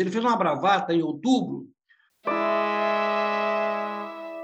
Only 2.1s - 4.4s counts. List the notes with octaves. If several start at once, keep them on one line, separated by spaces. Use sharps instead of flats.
G#3 E4 D5 E5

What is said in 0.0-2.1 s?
Ele fez uma bravata em outubro,